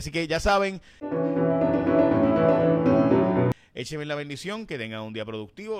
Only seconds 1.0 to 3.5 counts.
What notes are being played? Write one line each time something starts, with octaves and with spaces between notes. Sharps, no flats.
D4
E3 C#4
E3 C#4 E4
E4
F#2 D4
D4
E3 C#4 E4
D4
A2 C#4
C#4 E4
E3 C#4 E4
D4
E3 D4
A2 C#4
F#3 D4
B2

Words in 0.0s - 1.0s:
Así que ya saben,